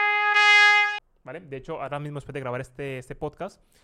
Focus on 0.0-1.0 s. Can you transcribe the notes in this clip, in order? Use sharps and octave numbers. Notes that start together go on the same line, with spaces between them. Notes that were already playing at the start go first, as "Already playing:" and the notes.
Already playing: G#4
G#4